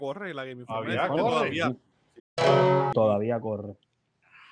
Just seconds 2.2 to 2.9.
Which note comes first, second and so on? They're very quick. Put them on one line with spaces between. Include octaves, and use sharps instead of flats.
E3 A#2 C#3 F#3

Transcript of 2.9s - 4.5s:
Todavía corre.